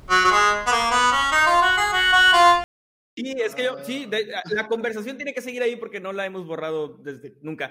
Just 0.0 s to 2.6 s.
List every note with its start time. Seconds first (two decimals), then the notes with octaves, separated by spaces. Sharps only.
0.10 F#3
0.25 F#3
0.31 G#3
0.67 B3
0.72 A#3
0.91 B3
1.12 C#4
1.32 D#4
1.46 F4
1.62 F#4
1.77 G#4
1.92 F#4
2.12 F#4
2.33 F4